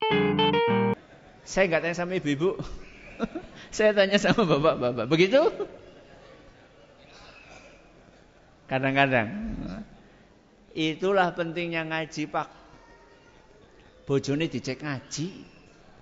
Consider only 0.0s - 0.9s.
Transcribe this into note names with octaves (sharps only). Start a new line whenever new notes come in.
A4
F2 D3 G3 G#4
A4
A#4
A#2 G3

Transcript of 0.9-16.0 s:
Saya nggak tanya sama ibu-ibu. Saya tanya sama bapak-bapak. Begitu? Kadang-kadang. Itulah pentingnya ngaji, Pak. Bojone dicek ngaji.